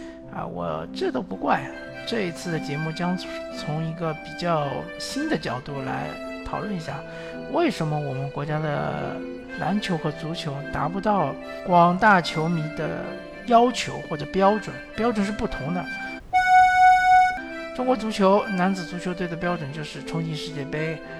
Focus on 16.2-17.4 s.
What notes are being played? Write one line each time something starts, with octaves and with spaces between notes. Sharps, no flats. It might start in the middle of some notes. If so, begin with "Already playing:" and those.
F#5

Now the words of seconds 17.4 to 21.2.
中国足球男子足球队的标准就是冲进世界杯。